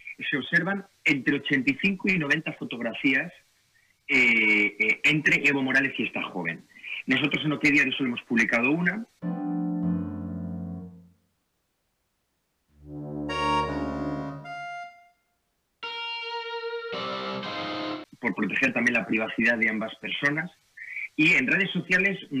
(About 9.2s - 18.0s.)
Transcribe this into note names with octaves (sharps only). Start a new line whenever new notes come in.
F3 G3 A3 B3 D4
F#2 F3 A3 B3
D2
A#4 C#5 A#5
C#3 G#3
F5
A#4
G3 C4 D5
D#4 F4 G#4 C5